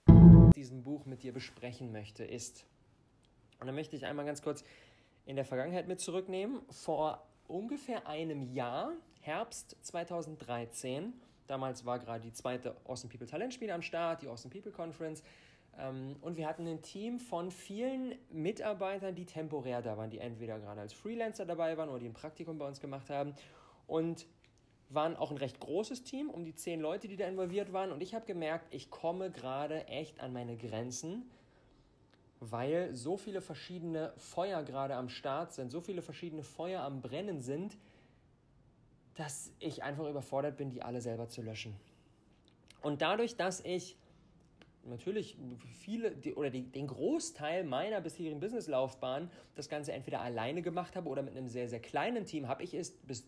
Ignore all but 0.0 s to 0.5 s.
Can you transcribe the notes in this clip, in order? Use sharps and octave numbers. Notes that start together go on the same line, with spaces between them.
A#1 A2 E3
F3
E3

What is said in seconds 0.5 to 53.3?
diesem Buch mit dir besprechen möchte, ist, und da möchte ich einmal ganz kurz in der Vergangenheit mit zurücknehmen, vor ungefähr einem Jahr, Herbst 2013, damals war gerade die zweite Awesome People Talentspiele am Start, die Awesome People Conference, und wir hatten ein Team von vielen Mitarbeitern, die temporär da waren, die entweder gerade als Freelancer dabei waren oder die ein Praktikum bei uns gemacht haben. Und waren auch ein recht großes Team, um die zehn Leute, die da involviert waren. Und ich habe gemerkt, ich komme gerade echt an meine Grenzen, weil so viele verschiedene Feuer gerade am Start sind, so viele verschiedene Feuer am Brennen sind, dass ich einfach überfordert bin, die alle selber zu löschen. Und dadurch, dass ich natürlich viele oder die, den Großteil meiner bisherigen Businesslaufbahn das Ganze entweder alleine gemacht habe oder mit einem sehr, sehr kleinen Team, habe ich es bis